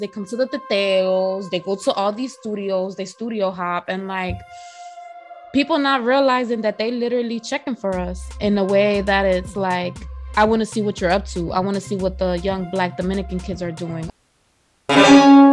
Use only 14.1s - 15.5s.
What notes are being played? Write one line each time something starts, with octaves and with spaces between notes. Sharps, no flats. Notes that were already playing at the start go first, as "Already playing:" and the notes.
C#3
G3
C#4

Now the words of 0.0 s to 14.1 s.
They come to the teteos. They go to all these studios. They studio hop and like people not realizing that they literally checking for us in a way that it's like I want to see what you're up to. I want to see what the young black Dominican kids are doing.